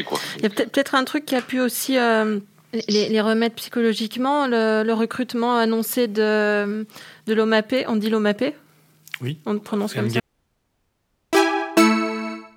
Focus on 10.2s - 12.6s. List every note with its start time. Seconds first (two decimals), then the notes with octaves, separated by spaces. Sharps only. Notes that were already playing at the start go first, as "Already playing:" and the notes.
11.33 E4 G4 G#5
11.77 A3 E4 E6 C#7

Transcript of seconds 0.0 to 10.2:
Quoi. Il y a peut-être un truc qui a pu aussi euh, les, les, remettre psychologiquement, le, le, recrutement annoncé de, de l'OMAP, on dit l'OMAP Oui, on prononce comme ça?